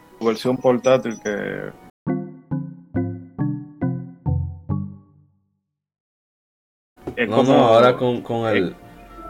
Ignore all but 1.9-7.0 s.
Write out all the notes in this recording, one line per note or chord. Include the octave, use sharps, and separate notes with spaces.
D#3 G3 C4 F4
D3 F3 C4
G#2 F3 C4 F4
C3 D#3 G3 D4
C3 F3 C4 F4
F2 C3 D#3
G2 D3 G3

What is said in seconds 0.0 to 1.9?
versión portátil que